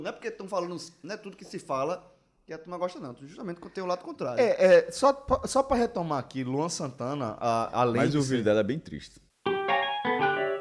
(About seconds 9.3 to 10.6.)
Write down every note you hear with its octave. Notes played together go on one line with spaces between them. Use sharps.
G4
C#5 F5 G5 G#5 A#5
G#5
B3 A4
D3 G4 G5 F#6
G4 C#5 D5 E5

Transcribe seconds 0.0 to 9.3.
Não é porque estão falando. Não é tudo que se fala que a turma gosta, não. Justamente tem o lado contrário. É, é só, pra- só pra retomar aqui, Luan Santana, a- além Mas o ser- vídeo dela é bem triste.